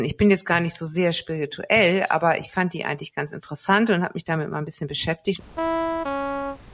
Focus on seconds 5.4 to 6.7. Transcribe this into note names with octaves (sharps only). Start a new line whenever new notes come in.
E4
C#4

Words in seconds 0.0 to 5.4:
Ich bin jetzt gar nicht so sehr spirituell, aber ich fand die eigentlich ganz interessant und habe mich damit mal ein bisschen beschäftigt.